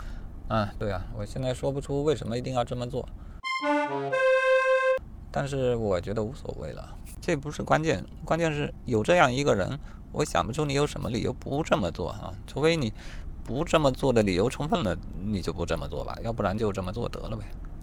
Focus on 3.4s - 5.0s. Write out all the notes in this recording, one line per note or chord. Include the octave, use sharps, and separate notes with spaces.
C6
D4
C#3
C5